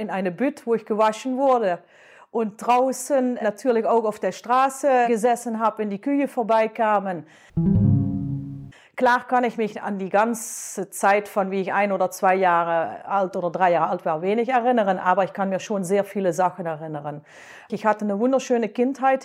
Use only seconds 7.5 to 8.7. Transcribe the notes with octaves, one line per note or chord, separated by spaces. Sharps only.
E3
G3
G#2
C#3